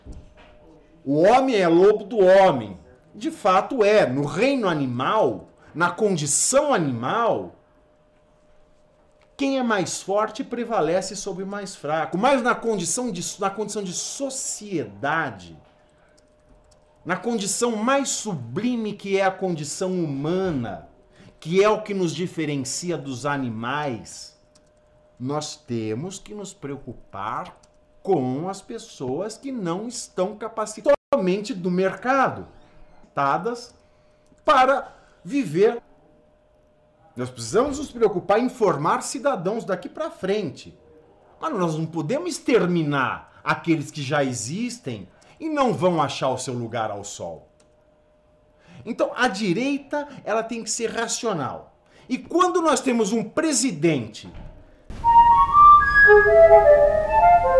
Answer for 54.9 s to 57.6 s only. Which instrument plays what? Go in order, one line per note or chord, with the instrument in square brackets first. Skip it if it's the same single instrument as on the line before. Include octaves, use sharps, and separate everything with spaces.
[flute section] A#5
C#6
D6
G#6
G#4
E5
G#4
D5
D#5
A5
F5
C5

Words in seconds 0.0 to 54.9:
O homem é lobo do homem de fato é. No reino animal, na condição animal, quem é mais forte prevalece sobre o mais fraco. Mas na condição de, na condição de sociedade, na condição mais sublime que é a condição humana, que é o que nos diferencia dos animais, nós temos que nos preocupar com as pessoas que não estão capacitadas do mercado para viver. Nós precisamos nos preocupar em formar cidadãos daqui para frente. Mas nós não podemos exterminar aqueles que já existem e não vão achar o seu lugar ao sol. Então, a direita, ela tem que ser racional. E quando nós temos um presidente